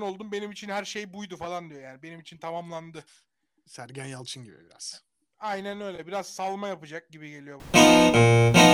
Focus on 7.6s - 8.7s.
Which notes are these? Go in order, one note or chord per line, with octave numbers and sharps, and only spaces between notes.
F3 B3 D#4
A#2
F3 B3 D#4